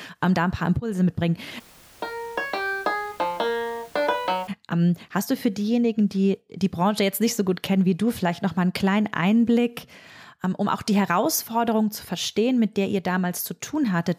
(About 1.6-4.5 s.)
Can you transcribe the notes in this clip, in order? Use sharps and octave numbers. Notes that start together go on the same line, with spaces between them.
A#4
C#5
G4
G#4
F3
A#3
D4
B4
F#3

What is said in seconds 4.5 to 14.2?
Ähm, hast du für diejenigen, die die Branche jetzt nicht so gut kennen wie du, vielleicht noch mal einen kleinen Einblick, ähm, um auch die Herausforderung zu verstehen, mit der ihr damals zu tun hattet?